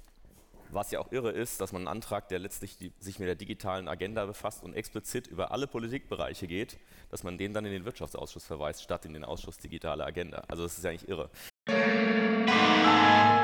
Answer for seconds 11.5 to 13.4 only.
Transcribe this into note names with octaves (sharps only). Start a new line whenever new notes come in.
A3 A#3 C#5
G#2 B4 F#5 C6 D6
G#5 A5 C6 E6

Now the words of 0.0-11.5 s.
was ja auch irre ist, dass man einen Antrag, der letztlich die, sich mit der digitalen Agenda befasst und explizit über alle Politikbereiche geht, dass man den dann in den Wirtschaftsausschuss verweist, statt in den Ausschuss digitale Agenda. Also das ist ja nicht irre.